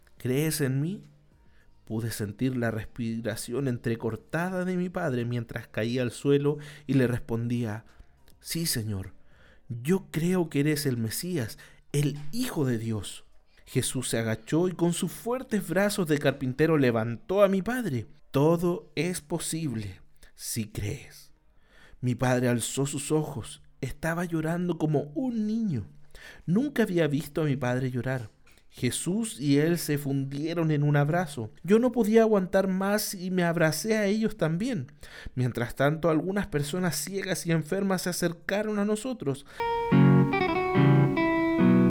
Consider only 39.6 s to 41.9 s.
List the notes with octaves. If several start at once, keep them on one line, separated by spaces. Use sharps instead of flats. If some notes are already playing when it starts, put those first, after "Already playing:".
Already playing: A#4
C#3 F#3 A#3
G4
F#4
E4
F#4
C#3 E3 G3
E4
B2 F#3 B3